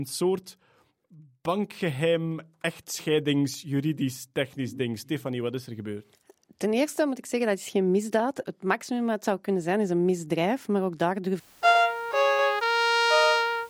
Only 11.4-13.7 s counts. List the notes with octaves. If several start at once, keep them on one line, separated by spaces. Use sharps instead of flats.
A#4 F5
G#4 C#5
A#4
D#5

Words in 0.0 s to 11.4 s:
soort bankgeheim, echtscheidings, juridisch, technisch ding. Stefanie, wat is er gebeurd? Ten eerste moet ik zeggen, dat is geen misdaad. Het maximum wat het zou kunnen zijn, is een misdrijf. Maar ook daar durf